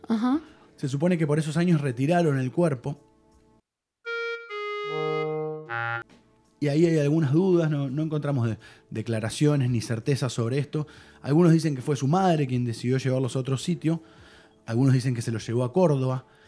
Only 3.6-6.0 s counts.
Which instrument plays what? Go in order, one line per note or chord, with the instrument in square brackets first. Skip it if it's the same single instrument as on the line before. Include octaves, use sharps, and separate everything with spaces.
[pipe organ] A#4
G#4
[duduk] D#3
[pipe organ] A#2